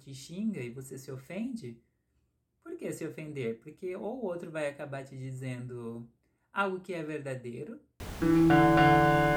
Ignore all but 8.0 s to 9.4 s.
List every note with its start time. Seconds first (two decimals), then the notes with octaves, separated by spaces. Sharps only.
8.22 E3
8.50 D3
8.77 D3